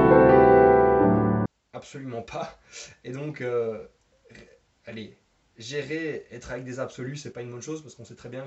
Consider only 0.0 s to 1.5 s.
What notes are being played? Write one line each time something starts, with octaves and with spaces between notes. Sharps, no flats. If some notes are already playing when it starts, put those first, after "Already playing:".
Already playing: D2 C3 E3 G3 C4 E4 F#4 A4
A4 C5
G4 B4
A2 F#3 A3 D4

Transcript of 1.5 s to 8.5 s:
absolument pas. Et donc, euh, allez, gérer, être avec des absolus, c'est pas une bonne chose parce qu'on sait très bien